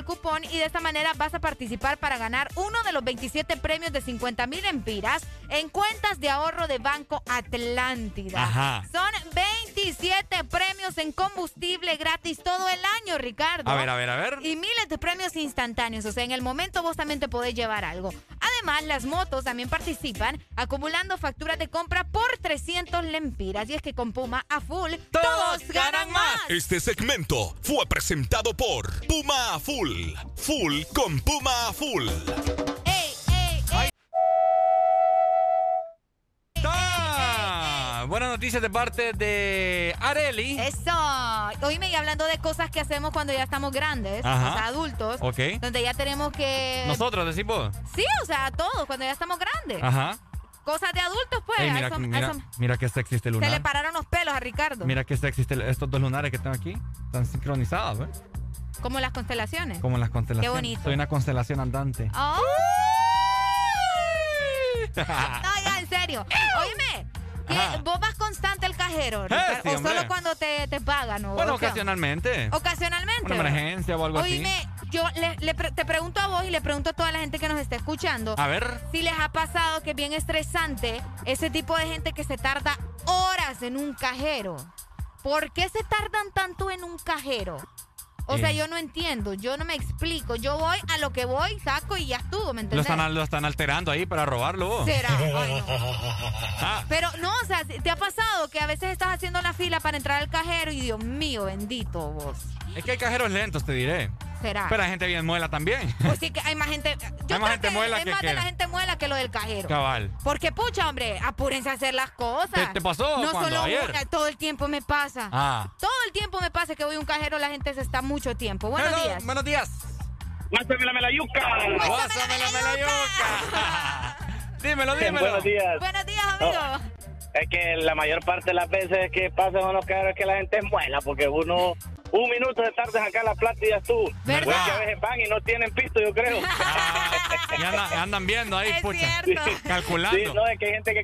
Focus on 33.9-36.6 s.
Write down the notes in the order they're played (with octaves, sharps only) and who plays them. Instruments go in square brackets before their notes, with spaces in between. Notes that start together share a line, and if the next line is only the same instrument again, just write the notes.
[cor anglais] E5 [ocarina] F#5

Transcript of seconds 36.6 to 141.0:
está. Buenas noticias de parte de Areli. Eso. Oíme, y hablando de cosas que hacemos cuando ya estamos grandes, Ajá. o sea, adultos, Ok. donde ya tenemos que... Nosotros decimos. Sí, o sea, todos, cuando ya estamos grandes. Ajá. Cosas de adultos, pues. Ey, mira, eso- mira, eso- mira que sexy este se le lunar. pararon los pelos a Ricardo. Mira que sexy este- estos dos lunares que tengo aquí. Están sincronizados, ¿ves? Como las constelaciones. Como las constelaciones. Qué bonito. Soy una constelación andante. ¡Ay! no, ya, en serio. Oíme, ¿qué- Ajá. ¿vos vas constante al cajero? Eh, sí, ¿O hombre. solo cuando te, te pagan? ¿o Bueno, ocasionalmente. Ocasionalmente. Una emergencia o algo así. Oíme, yo le- le te pregunto a vos y le pregunto a toda la gente que nos está escuchando. A ver. Si les ha pasado que es bien estresante ese tipo de gente que se tarda horas en un cajero. ¿Por qué se tardan tanto en un cajero? O sea, Eh. yo no entiendo, yo no me explico. Yo voy a lo que voy, saco y ya estuvo, ¿me Lo entendés? están, lo están alterando ahí para robarlo. vos. Será. Ay, no. Ah, Pero no, o sea, ¿te ha pasado que a veces estás haciendo la fila para entrar al cajero y Dios mío, bendito vos? Es que hay cajeros lentos, te diré. Será. Pero hay gente bien muela también. Pues sí que hay más gente. Yo Hay más creo gente que muela es que- más de la gente muela que lo del cajero. Cabal. Porque, pucha, hombre, apúrense a hacer las cosas. ¿Te- te pasó No cuando? solo ¿Ayer? una, todo el tiempo me pasa. Ah. Todo el tiempo me pasa que voy a un cajero, la gente se está mucho tiempo. Buenos Hello, días. Buenos días. Pásame la melayuca. Pásame la melayuca. dímelo, dímelo. Buenos días. Buenos días, amigo. Es que la mayor parte de las veces que pasan unos carros es que la gente es muela, porque uno un minuto de tarde sacar la plata y ya estuvo. ¿Verdad? Pues que a veces van y no tienen pisto, yo creo. Y andan, andan viendo ahí, Es pucha. cierto. Calculando. Sí, no, es que hay gente que